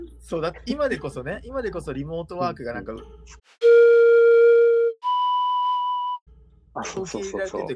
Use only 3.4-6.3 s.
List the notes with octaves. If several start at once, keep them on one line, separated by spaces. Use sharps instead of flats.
A#4
B5